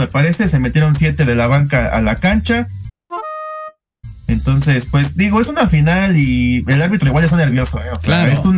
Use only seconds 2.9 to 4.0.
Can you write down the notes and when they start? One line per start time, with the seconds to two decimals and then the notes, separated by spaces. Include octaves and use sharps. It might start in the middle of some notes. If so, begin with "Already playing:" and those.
3.11 F4
3.17 A4
3.22 D#5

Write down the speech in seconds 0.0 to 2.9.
me parece, se metieron siete de la banca a la cancha.